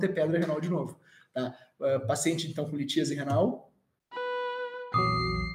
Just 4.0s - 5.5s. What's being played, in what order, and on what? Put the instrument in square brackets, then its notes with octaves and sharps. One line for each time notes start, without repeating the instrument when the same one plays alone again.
[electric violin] B4
[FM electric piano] A#1 E2 F#3 [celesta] D6 D#6 [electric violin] C7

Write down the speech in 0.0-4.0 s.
ter pedra renal de novo, tá? Uh, paciente, então, com litíase renal,